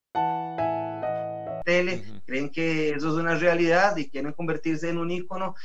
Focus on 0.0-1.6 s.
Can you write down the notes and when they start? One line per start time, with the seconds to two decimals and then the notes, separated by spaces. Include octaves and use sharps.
0.15 E3 F#5 A5
0.58 A2 E5 G#5
1.02 E3 D#5 F#5
1.46 E3 C#5 E5